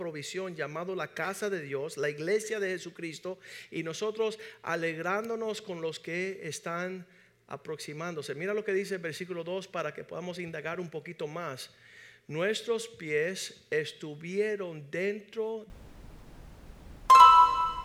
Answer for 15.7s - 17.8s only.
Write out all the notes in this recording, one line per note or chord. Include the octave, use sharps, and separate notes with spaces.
B5 C6 E6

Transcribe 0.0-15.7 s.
provisión llamado la casa de Dios, la iglesia de Jesucristo, y nosotros alegrándonos con los que están aproximándose. Mira lo que dice el versículo 2 para que podamos indagar un poquito más. Nuestros pies estuvieron dentro